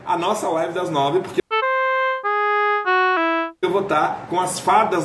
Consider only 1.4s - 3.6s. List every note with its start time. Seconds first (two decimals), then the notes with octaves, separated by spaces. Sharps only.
1.52 A4
1.62 C5
2.25 G#4
2.86 F#4
3.17 E4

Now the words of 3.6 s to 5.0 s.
eu vou estar com as fadas